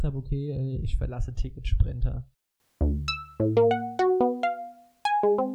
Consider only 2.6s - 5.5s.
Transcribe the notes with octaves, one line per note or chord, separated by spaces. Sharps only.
D2
E6
A2
A#3
F#5
F#4
B3
F5
G#5
G#3
C4